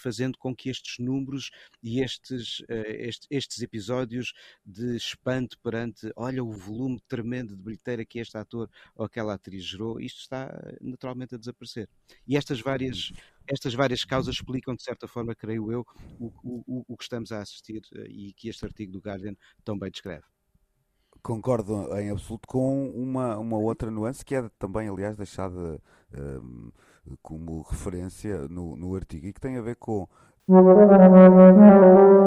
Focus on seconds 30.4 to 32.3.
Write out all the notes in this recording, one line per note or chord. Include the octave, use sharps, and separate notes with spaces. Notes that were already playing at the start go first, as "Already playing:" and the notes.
F#3
F#3
G#3
G3
F#3
F#3
F#3
G#3
G3
F#3
G3